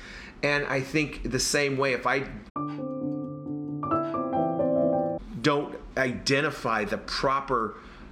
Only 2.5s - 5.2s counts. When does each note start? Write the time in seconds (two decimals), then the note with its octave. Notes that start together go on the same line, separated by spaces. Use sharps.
2.56 D3 D6
2.78 C4
3.01 D3
3.24 D3
3.46 D3
3.68 D3
3.83 D6
3.91 E4 E6
4.14 C4 D6
4.33 G5
4.36 E3 E5
4.59 C4 D5
4.76 E5
4.82 E3
4.93 G5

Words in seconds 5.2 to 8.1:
don't identify the proper